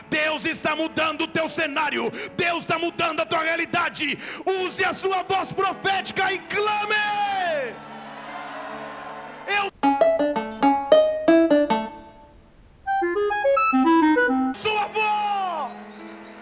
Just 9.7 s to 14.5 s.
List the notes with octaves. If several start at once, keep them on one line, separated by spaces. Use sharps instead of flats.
C#4
E5
D4
A3
C#4
D#5
E4
D4
A3
G5
F4
G#4
G#5
C#5
E6
C4
E4
D#4
B4
C4